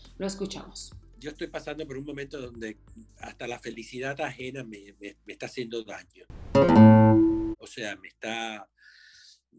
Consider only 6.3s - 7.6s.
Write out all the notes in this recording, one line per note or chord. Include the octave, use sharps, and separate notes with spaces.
C#3
F3
E2
A2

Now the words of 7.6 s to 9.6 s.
O sea, me está...